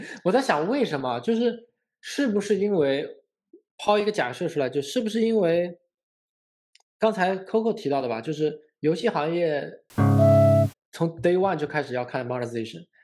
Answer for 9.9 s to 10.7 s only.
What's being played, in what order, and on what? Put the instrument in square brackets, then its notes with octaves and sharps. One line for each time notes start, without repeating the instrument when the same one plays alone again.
[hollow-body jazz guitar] G#2 C#3
[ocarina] E5